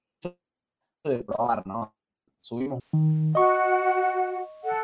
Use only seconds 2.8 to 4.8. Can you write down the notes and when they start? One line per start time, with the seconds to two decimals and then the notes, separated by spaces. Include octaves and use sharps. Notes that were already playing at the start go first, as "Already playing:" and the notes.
2.93 D#3
3.35 F#4 D#5 F#5 C#6
4.65 A4 F#5